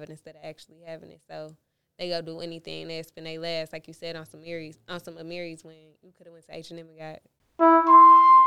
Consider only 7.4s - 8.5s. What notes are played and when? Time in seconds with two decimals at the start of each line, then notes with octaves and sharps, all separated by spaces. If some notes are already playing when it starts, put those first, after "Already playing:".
7.60 E4
7.88 C6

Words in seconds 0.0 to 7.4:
it instead of actually having it. So they go do anything they spend they last, like you said, on some Aries, on some Amiris when you could have went to H and M and got